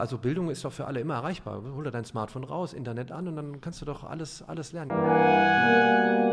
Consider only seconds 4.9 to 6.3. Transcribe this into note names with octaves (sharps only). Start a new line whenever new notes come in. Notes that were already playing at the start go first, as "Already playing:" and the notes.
Already playing: G2 E3 G3 A#3
F#5 G#5
B2 G3 A#3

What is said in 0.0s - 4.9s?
Also Bildung ist doch für alle immer erreichbar. Hol dir dein Smartphone raus, Internet an und dann kannst du doch alles, alles lernen.